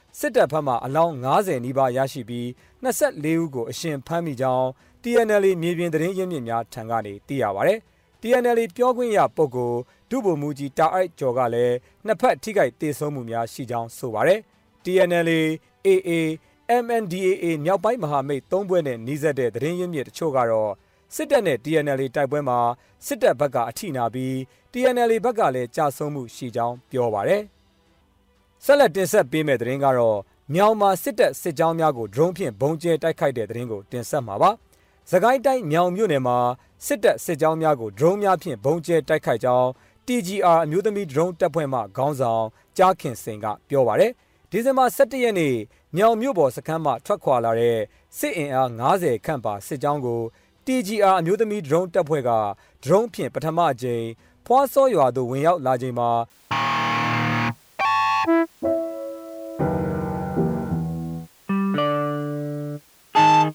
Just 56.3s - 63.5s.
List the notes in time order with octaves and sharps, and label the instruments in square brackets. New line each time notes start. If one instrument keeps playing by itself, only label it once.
[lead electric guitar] A#2 D#3
[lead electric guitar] G5 A5 [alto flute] C#6
[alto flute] E4
[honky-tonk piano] E4 C#5 E5
[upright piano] F#1 D#2 B4
[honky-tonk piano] E3 A#3 G4
E2
[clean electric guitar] G3
D3 D5
[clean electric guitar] D#3 D#4 G#4 [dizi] A5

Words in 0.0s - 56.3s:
စစ်တပ်ဘက်မှအလောင်း90နီးပါးရရှိပြီး 24ဦးကိုအရှင်ဖမ်းမိကြောင်း TNL မြေပြင်သတင်းရင်းမြစ်များထံကနေသိရပါဗျ။ TNL ပြောခွင့်ရပုဂ္ဂိုလ် ဒုဗိုလ်မှူးကြီးတာအိုက်ကျော်ကလည်းနှစ်ဖက်ထိခိုက်ဒေဆုံးမှုများရှိကြောင်းဆိုပါတယ်။ TNLA AA MNDAA မြောက်ပိုင်းမဟာမိတ်သုံးဘွဲ့နဲ့နှီးစပ်တဲ့သတင်းရင်းမြစ်တချို့ကတော့ စစ်တပ်နဲ့ TNLA တိုက်ပွဲမှာ စစ်တပ်ဘက်ကအထိနာပြီး TNLA ဘက်ကလည်းကြာဆုံးမှုရှိကြောင်းပြောပါတယ်။ ဆက်လက်တင်ဆက်ပေးမယ့်သတင်းကတော့ မြောင်မှာစစ်တပ်စစ်ကြောင်းများကို drone ဖြင့်ဘုံကျဲတိုက်ခိုက်တဲ့သတင်းကိုတင်ဆက်မှာပါ။ စကိုင်းတိုင်းမြောင်မြို့နယ်မှာ စစ်တပ်စစ်ကြောင်းများကို drone များဖြင့်ဘုံကျဲတိုက်ခိုက်ကြောင်း TGR အမျိုးသမီး drone တပ်ဖွဲ့မှခေါင်းဆောင် ကြားခင်စင်ကပြောပါတယ် ဒီဇင်ဘာ17ရက်နေ့ မြောင်မြို့ပေါ်စခန်းမှထွက်ခွာလာတဲ့ စစ်အင်အား90ခန့်ပါစစ်ကြောင်းကို TGR အမျိုးသမီး drone တပ်ဖွဲ့က drone ဖြင့်ပထမအကြိမ် ဖွာစောရွာသို့ဝင်ရောက်လာချိန်မှာ